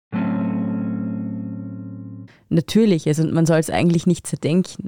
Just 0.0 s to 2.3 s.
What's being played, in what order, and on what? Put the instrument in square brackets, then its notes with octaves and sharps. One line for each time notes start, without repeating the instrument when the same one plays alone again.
[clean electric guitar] A2 F#3 A3 C4 C#4